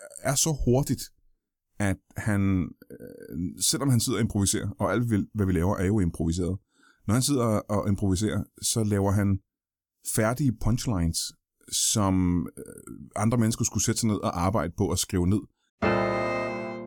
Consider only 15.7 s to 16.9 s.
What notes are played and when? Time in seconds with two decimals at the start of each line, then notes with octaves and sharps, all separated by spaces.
15.82 C2 A#2 G3 A4 C5 D#5 F5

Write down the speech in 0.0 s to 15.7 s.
er så hurtigt, at han, øh, selvom han sidder og improviserer, og alt hvad vi laver er jo improviseret, når han sidder og improviserer, så laver han færdige punchlines, som øh, andre mennesker skulle sætte sig ned og arbejde på at skrive ned.